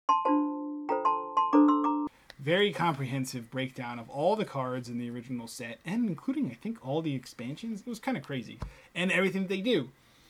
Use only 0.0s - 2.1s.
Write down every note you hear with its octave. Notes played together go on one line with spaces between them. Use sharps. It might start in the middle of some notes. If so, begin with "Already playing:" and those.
A5 C6
D4 F4 C5 A5 C6
F4 A4 C5 G5 A#5
A5 C6
A5 C6
D4 A4 C5 A#5 D6
C6 E6
A#5 D6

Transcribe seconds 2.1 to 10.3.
very comprehensive breakdown of all the cards in the original set, and including I think all the expansions. It was kind of crazy, and everything that they do.